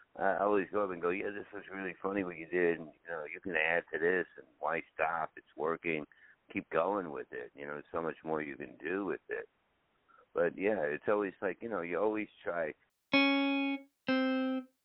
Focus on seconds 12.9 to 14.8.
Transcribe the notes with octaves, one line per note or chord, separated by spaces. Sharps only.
C#4
C4